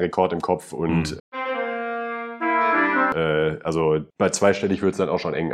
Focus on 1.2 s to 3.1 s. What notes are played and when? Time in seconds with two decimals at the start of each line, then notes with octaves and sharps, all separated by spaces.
1.33 C4
1.46 C4
1.54 A#3
2.40 A#3 E4
2.61 A3
2.73 G3 D4
2.95 C4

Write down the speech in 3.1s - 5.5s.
äh, also bei zweistellig wird es dann auch schon eng.